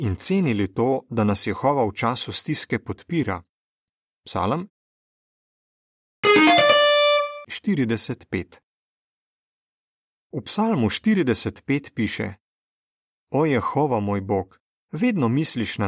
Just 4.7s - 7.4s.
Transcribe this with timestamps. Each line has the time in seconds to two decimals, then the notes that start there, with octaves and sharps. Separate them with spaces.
6.25 G#4
6.36 D#4
6.47 F5
6.58 D5
6.70 D5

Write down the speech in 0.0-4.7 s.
in cenili to, da nas Jehova v času stiske podpira? Psalm